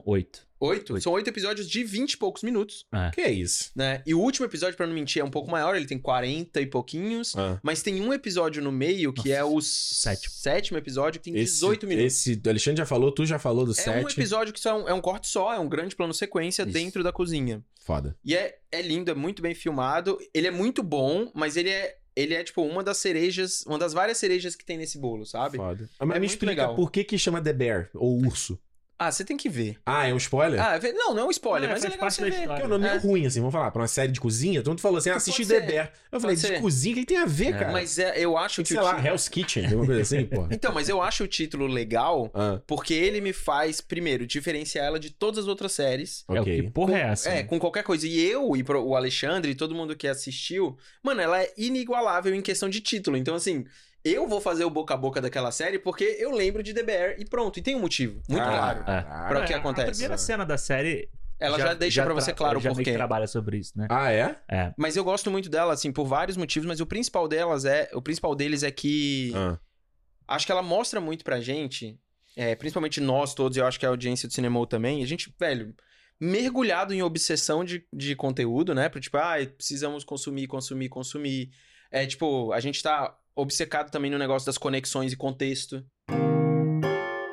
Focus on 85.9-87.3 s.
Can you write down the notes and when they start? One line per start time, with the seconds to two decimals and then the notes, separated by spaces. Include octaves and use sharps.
86.09 C3 D#3 A#3
86.83 F4 G4 A4 C#5 C6